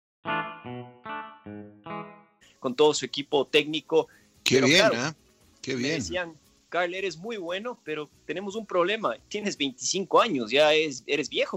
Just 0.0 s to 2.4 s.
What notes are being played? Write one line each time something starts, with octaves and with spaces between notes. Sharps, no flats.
E3 A3 D4 F4
B2
A3 D4
G#2
E3 G#3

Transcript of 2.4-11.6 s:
con todo su equipo técnico. Qué bien, ¿eh? Qué bien. decían, Carl, eres muy bueno, pero tenemos un problema, tienes 25 años, ya es, eres viejo